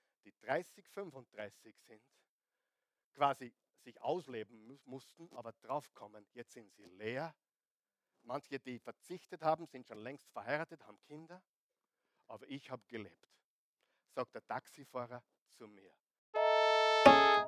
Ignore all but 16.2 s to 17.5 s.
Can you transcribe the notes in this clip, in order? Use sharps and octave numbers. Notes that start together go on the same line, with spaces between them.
A4 D#5 E5 A#5
C#4 G#4